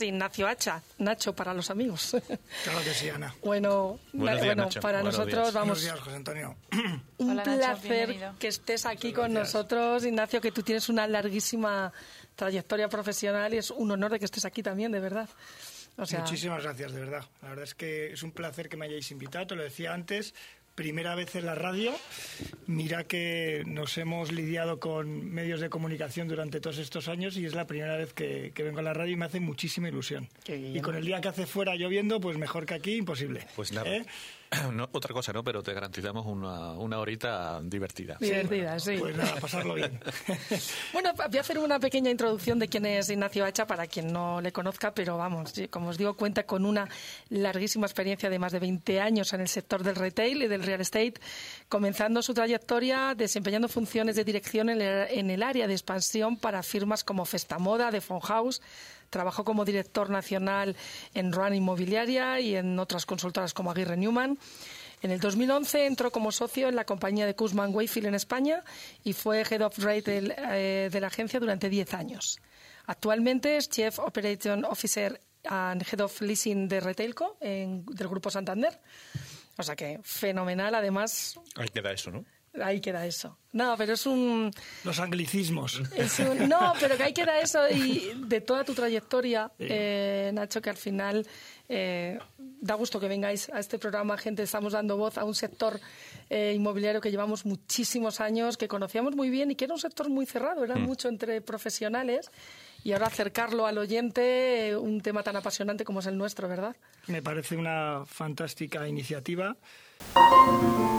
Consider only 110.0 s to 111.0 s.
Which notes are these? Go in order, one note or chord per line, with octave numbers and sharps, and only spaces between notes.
C4 A#5
C4 C6
A#2
A#2
A3